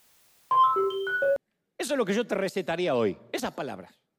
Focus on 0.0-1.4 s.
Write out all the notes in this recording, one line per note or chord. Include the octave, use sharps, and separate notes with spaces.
C6
E6
G4
G7
F#6
C#5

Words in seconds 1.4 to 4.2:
Eso es lo que yo te recetaría hoy, esas palabras